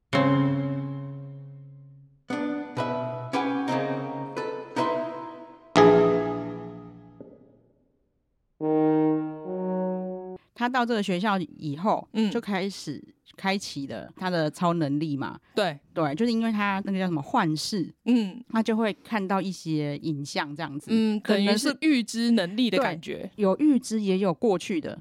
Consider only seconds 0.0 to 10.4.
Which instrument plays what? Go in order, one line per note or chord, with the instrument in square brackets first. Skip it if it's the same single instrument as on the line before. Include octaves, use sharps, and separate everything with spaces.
[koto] C#3 C4
[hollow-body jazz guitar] B3 D4
B2 B4 E5
C#4 G4 B4 F#5 G#5
C#3 A#3 C4 D#4
A4 B4
D#4 E4 B4 E5 C6
[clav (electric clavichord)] A#1 E3 G#4
[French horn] D#3
F#3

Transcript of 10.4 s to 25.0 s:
他到这个学校以后，嗯，就开始开启了他的超能力嘛。对。对，就是因为他那个叫什么幻视，嗯，他就会看到一些影像，这样子，嗯，等于是预知能力的感觉，有预知也有过去的。